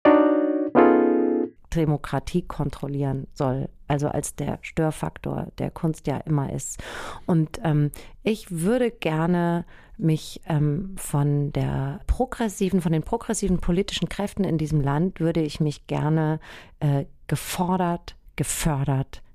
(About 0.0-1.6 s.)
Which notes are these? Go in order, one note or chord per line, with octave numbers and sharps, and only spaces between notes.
D4 D#4 F#4 C#5 D5
B3 C#4 D#4 F4 G#4 A4